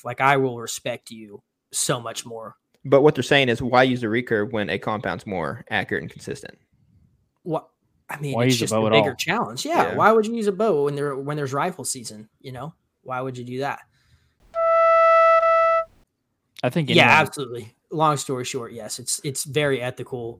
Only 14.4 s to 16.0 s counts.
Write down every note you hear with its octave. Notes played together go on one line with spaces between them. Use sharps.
E5
E5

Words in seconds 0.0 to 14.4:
Like I will respect you so much more. But what they're saying is, why use a recurve when a compound's more accurate and consistent? What I mean, Why it's use a just bow a at bigger all? challenge. Yeah, Yeah. Why would you use a bow when there when there's rifle season? You know, why would you do that?